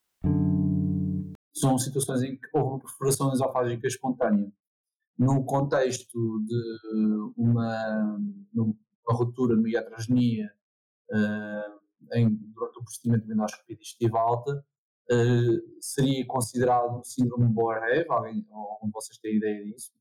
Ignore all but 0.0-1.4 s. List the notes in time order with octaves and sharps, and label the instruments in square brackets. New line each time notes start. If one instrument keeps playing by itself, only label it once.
[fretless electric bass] F#2 D3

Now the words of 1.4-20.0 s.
são situações em que houve uma perfuração esofágica espontânea no contexto de uma, uma ruptura no iatrogenia uh, em, durante o procedimento de endoscopia digestiva alta, uh, seria considerado um síndrome Boerhaave, alguém, algum de vocês tem ideia disso?